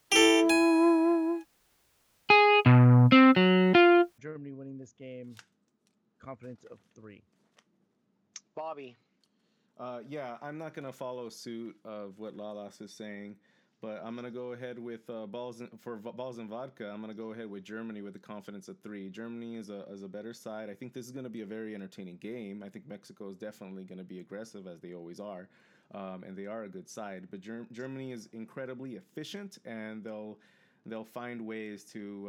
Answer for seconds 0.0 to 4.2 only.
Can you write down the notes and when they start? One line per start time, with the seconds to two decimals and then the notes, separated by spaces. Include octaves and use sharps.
0.12 E4 G4 A4
0.50 G#5
2.30 G#4
2.66 B2
3.12 C4
3.36 F#3
3.75 F4